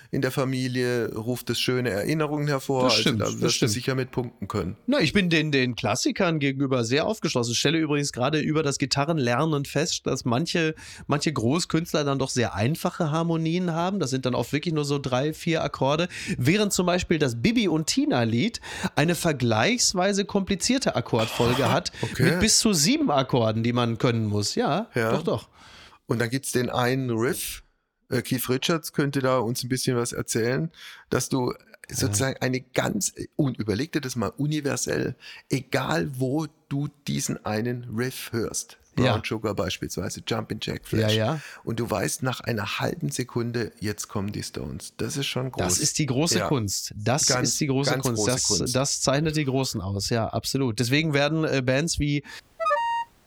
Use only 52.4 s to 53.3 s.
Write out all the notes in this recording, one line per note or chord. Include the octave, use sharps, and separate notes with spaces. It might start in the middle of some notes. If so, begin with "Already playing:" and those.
E5
D#6
D5
A#5